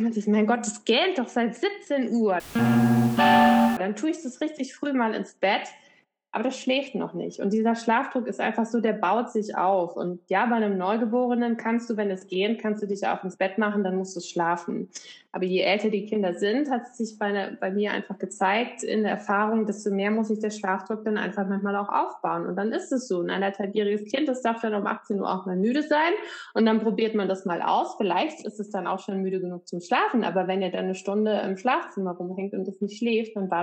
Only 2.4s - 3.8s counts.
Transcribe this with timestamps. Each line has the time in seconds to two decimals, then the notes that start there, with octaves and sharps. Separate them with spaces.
2.55 B2 A#3
3.18 A#3 G4 D5 F#5 G5 A5